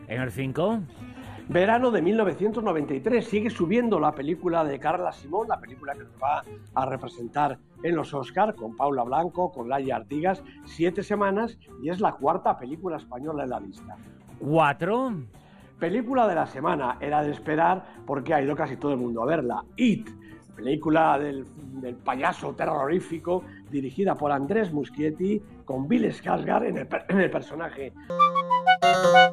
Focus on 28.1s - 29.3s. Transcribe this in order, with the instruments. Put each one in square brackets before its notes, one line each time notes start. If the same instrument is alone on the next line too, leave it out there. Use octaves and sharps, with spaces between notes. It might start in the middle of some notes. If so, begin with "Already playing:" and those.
Already playing: [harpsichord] F3
[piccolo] D6
C#6
B5
F#5
[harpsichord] F#3 [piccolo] F5
[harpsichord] F#3
F3
[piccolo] F#5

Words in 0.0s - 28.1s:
En el 5. Verano de 1993, sigue subiendo la película de Carla Simón, la película que nos va a representar en los Oscars, con Paula Blanco, con Laia Artigas, siete semanas, y es la cuarta película española en la lista. 4. Película de la semana, era de esperar porque ha ido casi todo el mundo a verla. It, película del, del payaso terrorífico dirigida por Andrés Muschietti con Bill Skarsgård en el, en el personaje